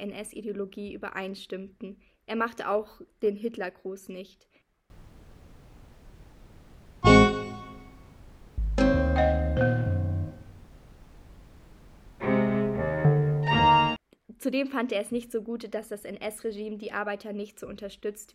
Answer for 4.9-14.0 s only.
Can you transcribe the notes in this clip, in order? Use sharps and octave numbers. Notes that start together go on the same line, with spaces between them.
A1 G#3 C4 F#4 C#6
G#1
D#2 C4 C#5
D2
D#5 F#5 G5
A#2 B3 C5
F#2
C3 G#3
D#2
D3
D#2 A#3 A#5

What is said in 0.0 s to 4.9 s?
NS-Ideologie übereinstimmten. Er machte auch den Hitlergruß nicht.